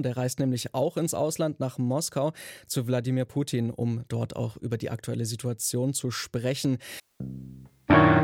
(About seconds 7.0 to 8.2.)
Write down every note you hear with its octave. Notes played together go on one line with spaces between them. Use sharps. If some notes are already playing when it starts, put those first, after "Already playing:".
C2
F#2 A#2 D#3 D4 E4 C#5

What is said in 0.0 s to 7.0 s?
Der reist nämlich auch ins Ausland nach Moskau zu Wladimir Putin, um dort auch über die aktuelle Situation zu sprechen.